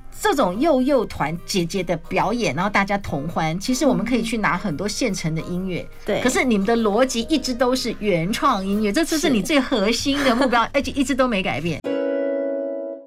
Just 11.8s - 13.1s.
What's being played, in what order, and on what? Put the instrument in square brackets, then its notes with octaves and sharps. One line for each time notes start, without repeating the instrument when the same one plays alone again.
[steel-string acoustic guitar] C4 C#4 E4 A#4 B4 C#5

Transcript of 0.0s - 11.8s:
这种幼幼团姐姐的表演，然后大家同欢，其实我们可以去拿很多现成的音乐。对。可是你们的逻辑一直都是原创音乐，这次是你最核心的目标， 而且一直都没改变。